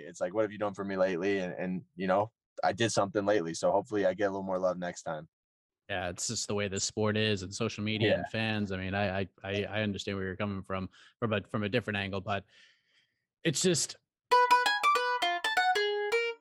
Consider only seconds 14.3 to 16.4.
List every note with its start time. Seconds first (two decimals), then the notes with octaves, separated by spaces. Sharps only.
14.31 B4
14.51 B4
14.66 G#5
14.83 D6
14.95 B4
15.22 F4
15.44 A5
15.57 F#5
15.75 G#4
16.12 A#4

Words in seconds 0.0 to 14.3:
It's like, what have you done for me lately? And, and you know, I did something lately. So hopefully I get a little more love next time yeah, it's just the way this sport is and social media yeah. and fans. I mean, I, I I understand where you're coming from from a from a different angle, but it's just